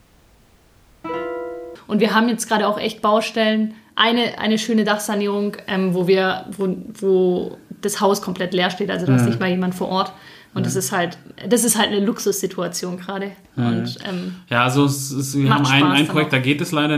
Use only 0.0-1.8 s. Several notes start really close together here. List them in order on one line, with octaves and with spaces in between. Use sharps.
E4 B4 F4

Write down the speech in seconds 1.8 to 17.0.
Und wir haben jetzt gerade auch echt Baustellen. Eine, eine schöne Dachsanierung, ähm, wo wir, wo, wo das Haus komplett leer steht, also da ist mhm. nicht mal jemand vor Ort. Und das ist halt, das ist halt eine Luxussituation gerade. Und, ähm, ja, also es, es, wir haben ein, ein Projekt, da geht es leider